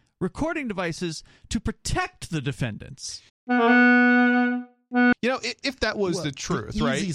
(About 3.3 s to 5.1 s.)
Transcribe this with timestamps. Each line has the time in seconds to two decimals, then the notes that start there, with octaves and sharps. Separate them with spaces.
3.49 B3
3.59 A#3
3.67 B3
4.94 B3